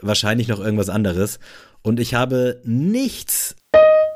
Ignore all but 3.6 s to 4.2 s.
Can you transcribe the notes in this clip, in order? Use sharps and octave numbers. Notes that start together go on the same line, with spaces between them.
D#5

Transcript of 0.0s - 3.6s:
wahrscheinlich noch irgendwas anderes. Und ich habe nichts